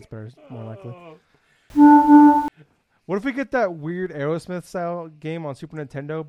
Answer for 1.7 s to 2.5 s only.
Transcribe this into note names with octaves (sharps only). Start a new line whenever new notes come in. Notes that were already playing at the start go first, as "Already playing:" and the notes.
D4
D4